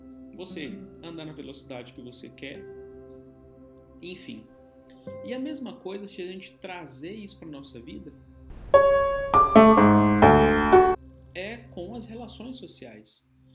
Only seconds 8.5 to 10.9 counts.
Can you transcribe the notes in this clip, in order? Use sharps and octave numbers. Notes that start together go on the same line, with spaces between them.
C#5
D6
A3
G#2
D2
F#4